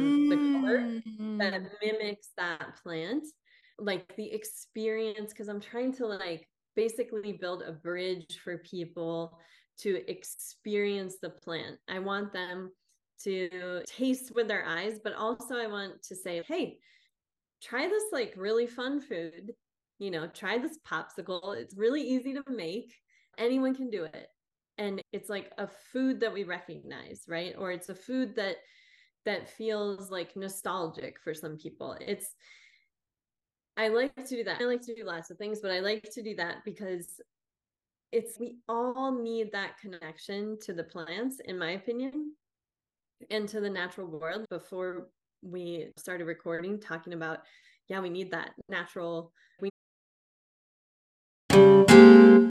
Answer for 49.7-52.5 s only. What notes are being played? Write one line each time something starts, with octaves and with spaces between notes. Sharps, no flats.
C#3 G3
G#3 A#3 C4 G4 A4